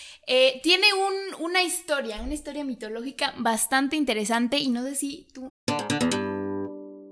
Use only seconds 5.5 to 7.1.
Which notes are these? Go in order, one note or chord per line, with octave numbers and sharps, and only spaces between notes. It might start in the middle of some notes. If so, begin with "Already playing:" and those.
D3
G#2
D3
E2
G2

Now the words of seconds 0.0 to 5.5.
eh, tiene un- una historia, una historia mitológica bastante interesante y no sé si tú